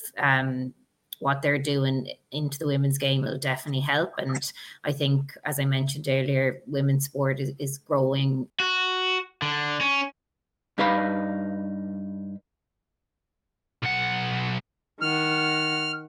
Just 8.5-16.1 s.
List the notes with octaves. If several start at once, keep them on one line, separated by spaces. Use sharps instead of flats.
F#4
D3
C#4
G2 D#4 B4 F5 B5
B1 F#5
D#3 F#5 F6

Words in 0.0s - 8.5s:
um, what they're doing into the women's game will definitely help. And I think, as I mentioned earlier, women's sport is, is growing